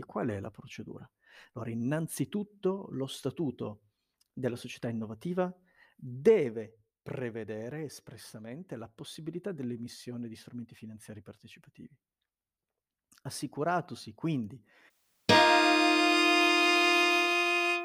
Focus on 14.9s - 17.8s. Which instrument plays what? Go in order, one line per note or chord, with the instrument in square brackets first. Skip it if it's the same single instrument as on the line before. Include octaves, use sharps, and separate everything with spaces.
[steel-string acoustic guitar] A#3 D#4 [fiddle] F4 D#6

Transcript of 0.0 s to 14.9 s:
Qual è la procedura? Allora, innanzitutto lo statuto della società innovativa deve prevedere espressamente la possibilità dell'emissione di strumenti finanziari partecipativi. Assicuratosi quindi